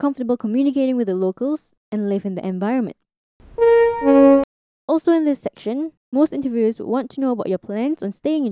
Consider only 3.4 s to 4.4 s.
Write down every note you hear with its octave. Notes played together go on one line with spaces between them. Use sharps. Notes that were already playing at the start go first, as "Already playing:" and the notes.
A#4
C#4